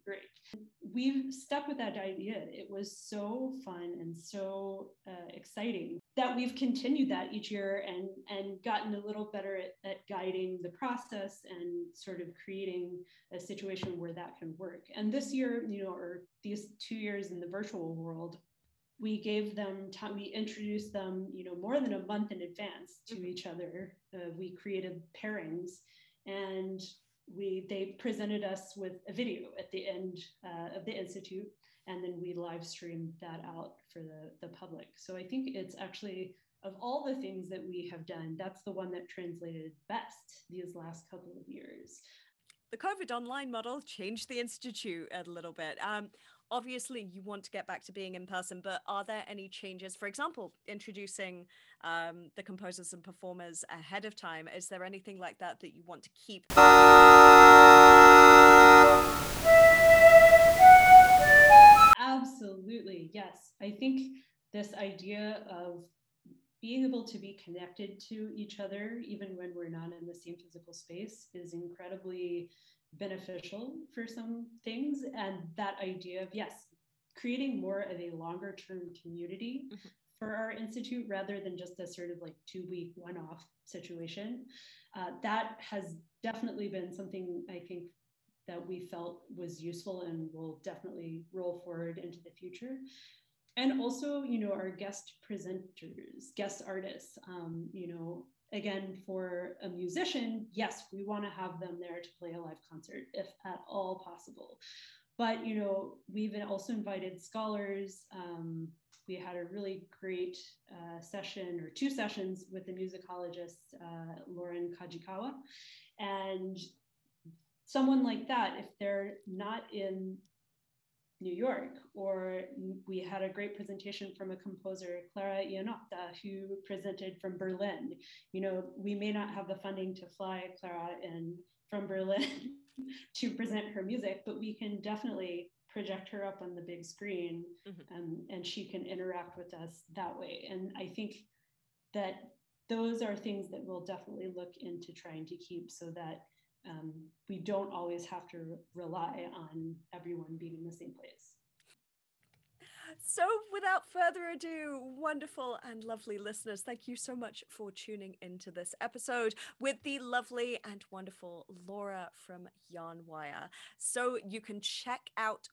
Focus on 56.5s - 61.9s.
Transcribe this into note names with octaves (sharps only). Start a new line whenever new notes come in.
D4 F#4 A#4 D#6 E6
E5
F#5
D5
G#5
E6